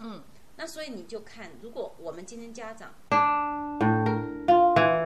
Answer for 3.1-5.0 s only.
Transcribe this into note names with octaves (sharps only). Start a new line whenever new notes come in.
D4
A2
A#4
F4
E3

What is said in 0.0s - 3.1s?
嗯，那所以你就看，如果我们今天家长